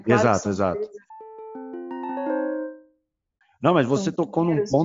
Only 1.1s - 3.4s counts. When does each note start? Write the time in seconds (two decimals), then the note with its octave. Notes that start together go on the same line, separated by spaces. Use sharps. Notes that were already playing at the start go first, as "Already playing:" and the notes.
Already playing: A5
1.21 A4
1.39 A4
1.55 C4
1.73 F4
1.91 C4 A#5
2.03 A5
2.09 C4
2.17 C#5
2.26 D#4 C5